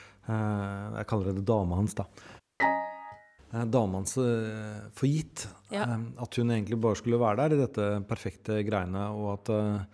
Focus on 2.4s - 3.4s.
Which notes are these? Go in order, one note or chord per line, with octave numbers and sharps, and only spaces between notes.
D#5 G#5 A#5 A#6 B6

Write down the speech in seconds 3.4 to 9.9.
Dama hans for gitt. Ja. at hun egentlig bare skulle være der i dette perfekte greiene, og at